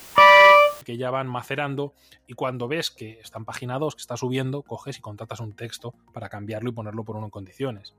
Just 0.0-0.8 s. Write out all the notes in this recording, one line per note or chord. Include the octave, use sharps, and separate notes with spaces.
D5 B5 D6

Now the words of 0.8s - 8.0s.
que ya van macerando y cuando ves que están paginados, que está subiendo, coges y contratas un texto para cambiarlo y ponerlo por uno en condiciones.